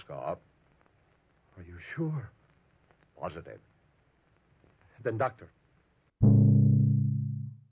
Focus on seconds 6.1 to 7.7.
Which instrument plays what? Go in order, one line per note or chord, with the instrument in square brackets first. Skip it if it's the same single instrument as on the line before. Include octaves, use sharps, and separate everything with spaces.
[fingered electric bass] A2 C#3 G#3